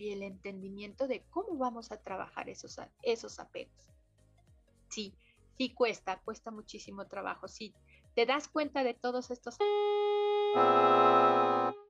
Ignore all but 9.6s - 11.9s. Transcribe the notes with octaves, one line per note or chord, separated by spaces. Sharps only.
G#4
A#2 B3 C4 E5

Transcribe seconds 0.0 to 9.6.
y el entendimiento de cómo vamos a trabajar esos, esos apegos. Sí, sí cuesta, cuesta muchísimo trabajo, sí. Te das cuenta de todos estos